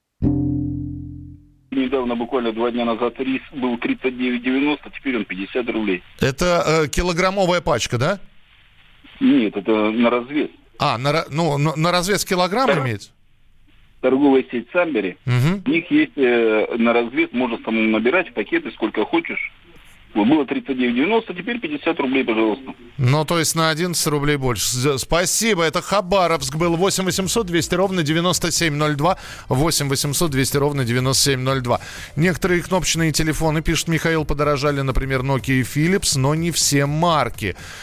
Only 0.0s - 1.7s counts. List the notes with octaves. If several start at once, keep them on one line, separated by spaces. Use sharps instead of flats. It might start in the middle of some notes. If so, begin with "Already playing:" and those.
F1 C3 C4 D4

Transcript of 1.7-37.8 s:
недавно, буквально два дня назад, рис был 39,90, теперь он 50 рублей. Это э, килограммовая пачка, да? Нет, это на развес. А, на, ну, на, на развес килограмм Да. имеется? Торговая сеть Самбери. Мгм. У них есть э, на развес, можно самому набирать пакеты сколько хочешь. Вот Было 39,90, теперь 50 рублей, пожалуйста. Ну, то есть на 11 рублей больше. Спасибо. Это Хабаровск был. 8 800 200 ровно 9702. 8 800 200 ровно 9702. Некоторые кнопочные телефоны, пишет Михаил, подорожали, например, Nokia и Philips, но не все марки.